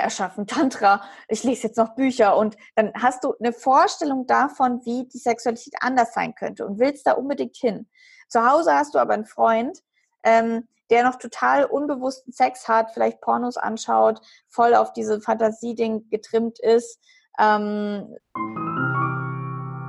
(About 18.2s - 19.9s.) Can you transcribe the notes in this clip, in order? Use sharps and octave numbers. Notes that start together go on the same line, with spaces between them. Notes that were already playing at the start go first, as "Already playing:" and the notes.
A2 C6
E3 D#6
E6
C3 F6
C#6
E3 D6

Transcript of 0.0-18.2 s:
erschaffen, Tantra, ich lese jetzt noch Bücher und dann hast du eine Vorstellung davon, wie die Sexualität anders sein könnte und willst da unbedingt hin. Zu Hause hast du aber einen Freund, ähm, der noch total unbewussten Sex hat, vielleicht Pornos anschaut, voll auf diese Fantasieding getrimmt ist ähm,